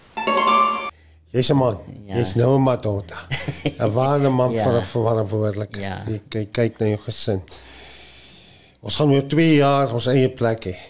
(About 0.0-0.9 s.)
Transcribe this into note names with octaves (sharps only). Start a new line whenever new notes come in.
A5
C#5
C6
D6